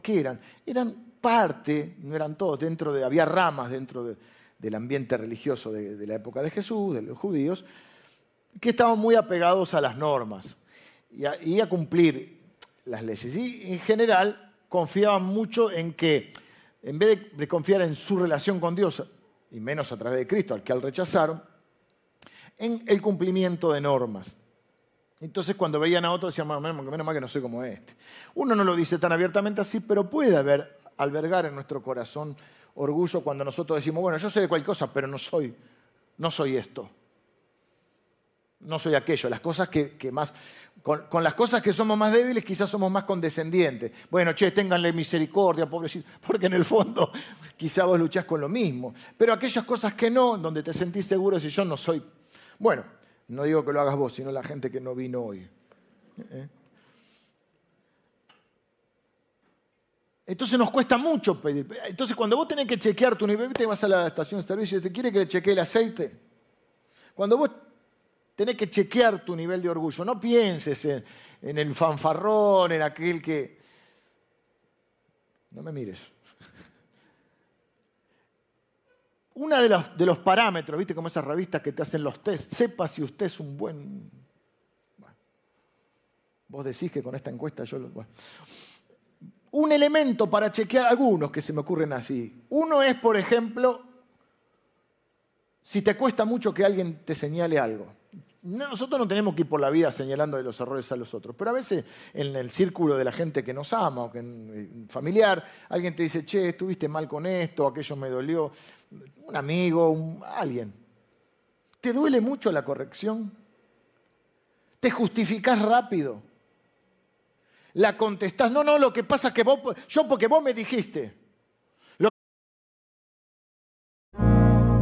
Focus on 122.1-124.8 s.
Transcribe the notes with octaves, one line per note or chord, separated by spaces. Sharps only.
A#1 G#3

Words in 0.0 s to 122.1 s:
¿Qué eran? Eran parte, no eran todos, dentro de, había ramas dentro del ambiente religioso de, la época de Jesús, de los judíos, que estaban muy apegados a las normas y a, cumplir las leyes. Y en general confiaban mucho en que, en vez de confiar en su relación con Dios, y menos a través de Cristo, al que al rechazaron, en el cumplimiento de normas. Entonces cuando veían a otros decían, menos mal que no soy como este. Uno no lo dice tan abiertamente así, pero puede haber, albergar en nuestro corazón orgullo cuando nosotros decimos, bueno, yo sé de cualquier cosa, pero no soy, no soy esto. No soy aquello. Las cosas que, más, con, las cosas que somos más débiles, quizás somos más condescendientes. Bueno, che, ténganle misericordia, pobrecito, porque en el fondo quizás vos luchás con lo mismo. Pero aquellas cosas que no, donde te sentís seguro, si yo no soy. Bueno, no digo que lo hagas vos, sino la gente que no vino hoy. ¿Eh? Entonces nos cuesta mucho pedir. Entonces cuando vos tenés que chequear tu nivel, te vas a la estación de servicio y te quiere que le chequee el aceite. Cuando vos tenés que chequear tu nivel de orgullo, no pienses en, en el fanfarrón, en aquel que... No me mires. Uno de los, parámetros, ¿viste? Como esas revistas que te hacen los test, sepa si usted es un buen... vos decís que con esta encuesta yo lo... Un elemento para chequear algunos que se me ocurren así. Uno es, por ejemplo, si te cuesta mucho que alguien te señale algo. Nosotros no tenemos que ir por la vida señalando de los errores a los otros, pero a veces en el círculo de la gente que nos ama o que en familiar, alguien te dice, che, estuviste mal con esto, aquello me dolió, un amigo, alguien. ¿Te duele mucho la corrección? ¿Te justificás rápido? La contestás, no, no, lo que pasa es que vos, yo porque vos me dijiste, lo